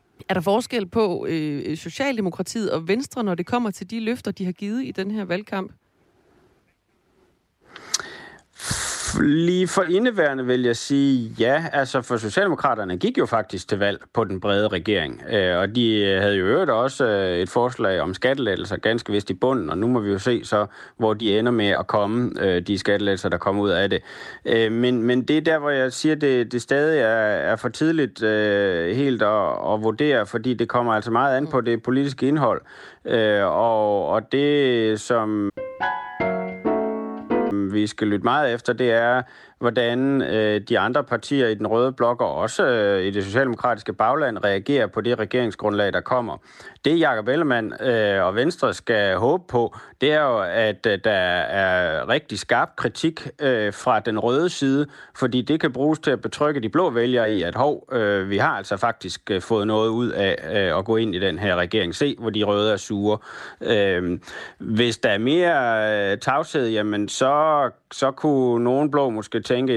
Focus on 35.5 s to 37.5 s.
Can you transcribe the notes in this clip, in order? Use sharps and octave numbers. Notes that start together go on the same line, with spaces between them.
C5
F#5 G#5 A5 B5 F#6 G#6
F#3 A#4 E5 F5 C7
A3 C#4 D#4 F#4 A4 E5
A3 B3 D#4 F4 G4 B4